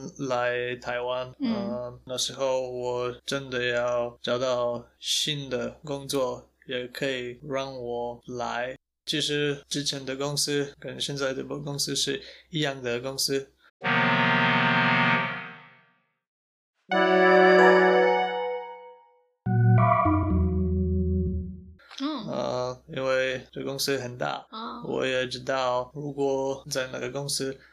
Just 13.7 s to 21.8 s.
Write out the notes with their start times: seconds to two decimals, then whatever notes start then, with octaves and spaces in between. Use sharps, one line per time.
13.83 C3 D#3 F3 F#3 A#3 B3
16.91 F#3 E4 C#5 D5 F#5
17.58 B4 G#5 A#5
19.46 A#2 F#3 F#5
19.78 E5 F5 B5 C#6 D6
20.05 F#2 D#4
20.30 E2 F#3